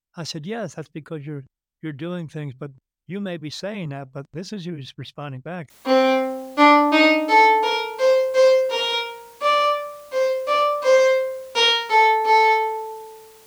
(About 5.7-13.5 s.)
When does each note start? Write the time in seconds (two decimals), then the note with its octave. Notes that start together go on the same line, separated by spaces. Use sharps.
5.86 C4
6.58 D4
6.92 D#4
7.29 A4
7.63 A#4
7.99 C5
8.35 C5
8.71 A#4
9.42 D5
10.12 C5
10.48 D5
10.83 C5
11.56 A#4
11.90 A4
12.26 A4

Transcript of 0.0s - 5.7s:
I said, Yes, that's because you're you're doing things, but you may be saying that, but this is you responding back.